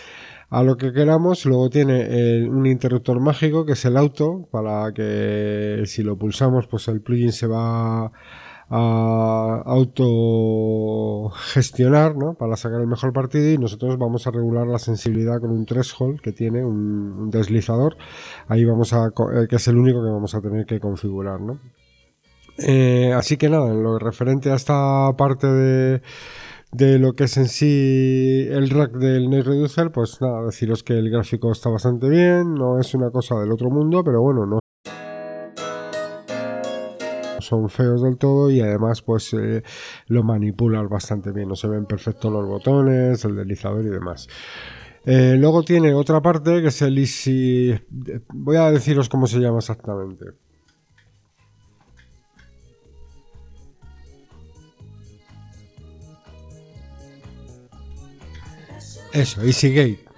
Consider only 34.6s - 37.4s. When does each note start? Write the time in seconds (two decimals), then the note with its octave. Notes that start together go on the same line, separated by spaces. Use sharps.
34.85 G#2 E3 G#3 B3
35.57 G#2 E3 G#3 B3 E5
35.93 D#5
36.28 A#2 F3 G#3 C4 D5
36.64 C#5
37.00 A#2 F3 G#3 C4 A#4
37.23 G#4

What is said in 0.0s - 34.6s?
a lo que queramos. Luego tiene un interruptor mágico que es el auto para que si lo pulsamos pues el plugin se va a autogestionar ¿no? para sacar el mejor partido y nosotros vamos a regular la sensibilidad con un threshold que tiene un, deslizador ahí vamos a eh, que es el único que vamos a tener que configurar ¿no? Eh, así que nada en lo referente a esta parte de de lo que es en sí el rack del Noise Reducer, pues nada, deciros que el gráfico está bastante bien, no es una cosa del otro mundo, pero bueno, no